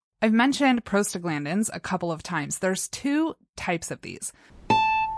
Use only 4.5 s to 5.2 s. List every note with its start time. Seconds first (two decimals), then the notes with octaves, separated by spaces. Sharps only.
4.70 A5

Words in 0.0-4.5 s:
I've mentioned prostaglandins a couple of times. There's two types of these.